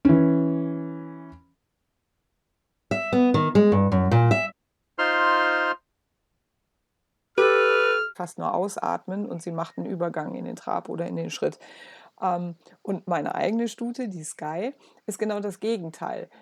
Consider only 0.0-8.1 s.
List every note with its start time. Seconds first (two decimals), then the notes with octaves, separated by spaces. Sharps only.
0.05 E3 C#4
2.91 E5
3.13 B3
3.34 D#3
3.55 G#3
3.72 G2
3.92 F#2
4.11 A#2
4.31 E5
4.99 D#4 F4 C5 C6 F6
7.38 G4 A4 B4 F6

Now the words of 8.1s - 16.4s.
fast nur ausatmen und sie macht einen Übergang in den Trab oder in den Schritt. Ähm, und meine eigene Stute, die Sky, ist genau das Gegenteil.